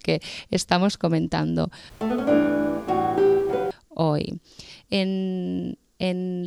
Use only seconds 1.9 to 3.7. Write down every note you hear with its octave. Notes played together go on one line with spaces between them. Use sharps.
A3
B3
C#4
G2 E3 A3 D4
A2 E3 G3 F#4
G4
C#3 F#3 B4